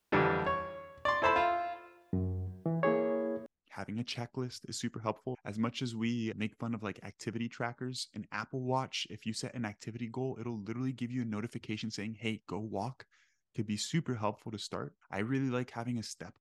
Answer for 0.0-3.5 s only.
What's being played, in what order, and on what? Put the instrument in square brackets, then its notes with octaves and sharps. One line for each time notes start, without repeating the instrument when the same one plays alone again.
[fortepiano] F2 D3 E3 G3 D4
C#5
D5 C6
E4 A4 C5 A5 B5
F4
[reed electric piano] F#2
E3
A#3 E4 G#4 C#5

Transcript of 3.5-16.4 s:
having a checklist is super helpful. As much as we make fun of like activity trackers, an Apple Watch, if you set an activity goal, it'll literally give you a notification saying, hey, go walk. Could be super helpful to start. I really like having a step